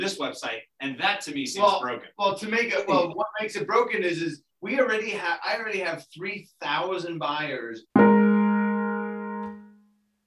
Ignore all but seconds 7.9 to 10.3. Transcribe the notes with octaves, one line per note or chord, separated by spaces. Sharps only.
G#3 A#4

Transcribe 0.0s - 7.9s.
this website. And that to me seems well, broken. Well, to make it, well, what makes it broken is, is we already have, I already have 3,000 buyers